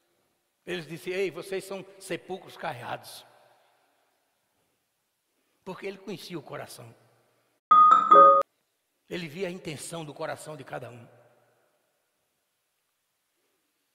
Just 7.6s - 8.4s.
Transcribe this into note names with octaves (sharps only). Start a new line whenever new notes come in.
D#6
E6
E4 G#4 C#5 D#6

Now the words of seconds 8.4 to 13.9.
Ele via a intenção do coração de cada um.